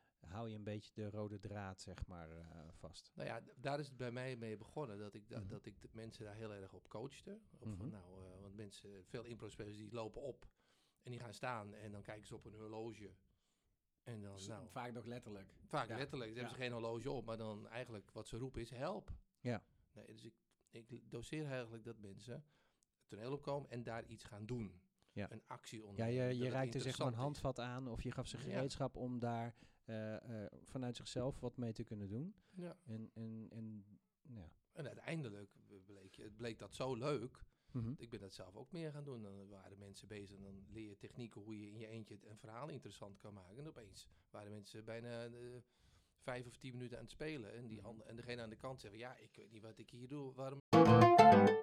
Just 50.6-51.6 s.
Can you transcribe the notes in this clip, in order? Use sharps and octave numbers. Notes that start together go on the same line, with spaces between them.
E3 A#3 C#4
D2 A#2 E3
F4
D2 A4 F5
G#2 G3 B3
A4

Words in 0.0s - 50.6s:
hou je een beetje de rode draad, zeg maar, eh, vast. nou ja, daar is het bij mij mee begonnen. Dat ik, da- Mhm. dat ik de mensen daar heel erg op coachte. Of van, Mhm. nou, eh, want mensen, veel impro-spelers die lopen op en die gaan staan en dan kijken ze op een horloge. En dan, nou, Vaak nog letterlijk. Vaak Ja. letterlijk. Ze hebben Ja. ze geen horloge op, maar dan eigenlijk wat ze roepen is help. Ja. Nee, dus ik, ik doseer eigenlijk dat mensen het toneel opkomen en daar iets gaan doen. Ja. Een actie Ja, ondernemen. je, dat je het reikte zeg maar een handvat aan of je gaf ze Ja. gereedschap om daar eh, eh, vanuit zichzelf wat mee te kunnen doen. Ja. En, en, en ja. En uiteindelijk bleek, je- het bleek dat zo leuk. Mhm. Ik ben dat zelf ook meer gaan doen. Dan waren mensen bezig en dan leer je technieken hoe je in je eentje een verhaal interessant kan maken. En opeens waren mensen bijna eh, vijf of tien minuten aan het spelen. En, die Mhm. en degene aan de kant zeggen, ja, ik weet niet wat ik hier doe, waarom